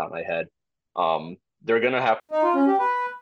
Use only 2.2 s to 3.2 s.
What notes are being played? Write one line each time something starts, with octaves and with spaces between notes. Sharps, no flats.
D#4
F4
C#4
G4
B4